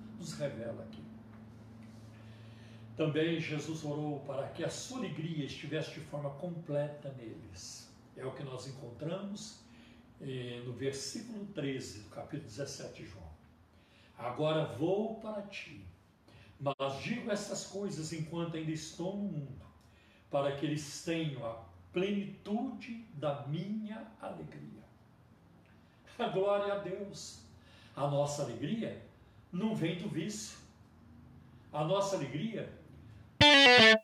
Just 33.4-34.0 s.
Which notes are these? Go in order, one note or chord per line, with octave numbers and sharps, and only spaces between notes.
D4
C#4
B3
A3